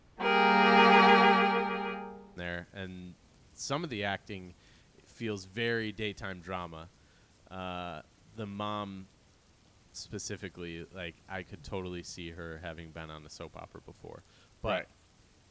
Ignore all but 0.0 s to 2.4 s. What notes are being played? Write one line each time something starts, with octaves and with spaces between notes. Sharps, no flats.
G3 A#3 G4 G#4 A#4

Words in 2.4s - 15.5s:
there, and some of the acting feels very daytime drama. Uh, the mom specifically, like I could totally see her having been on a soap opera before. But Right.